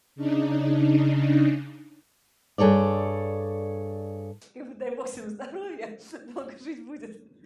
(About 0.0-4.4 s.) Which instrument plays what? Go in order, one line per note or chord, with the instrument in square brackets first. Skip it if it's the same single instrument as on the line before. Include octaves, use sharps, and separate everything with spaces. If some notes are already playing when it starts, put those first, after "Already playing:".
[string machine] C#3 D4 D#4
[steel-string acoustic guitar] G2 G#4 A4 C#5 D5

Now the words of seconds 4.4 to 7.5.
И дай бог всем здоровья, долго жить будет.